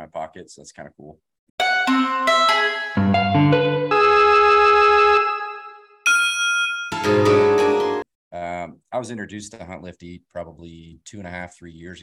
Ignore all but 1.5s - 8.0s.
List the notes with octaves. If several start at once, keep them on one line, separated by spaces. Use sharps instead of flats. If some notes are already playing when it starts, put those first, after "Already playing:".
F#5
C4
E5
G#4
G2
F5
D3
B4
G#4 E6
F6 D#7
E4 A4 F5
G#2 B2 D#4
F#3 G#3 A3 B3 D4 E4
A#3 D4 G#5
C6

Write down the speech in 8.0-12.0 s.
Um, I was introduced to Hunt Lift Eat probably two and a half, three years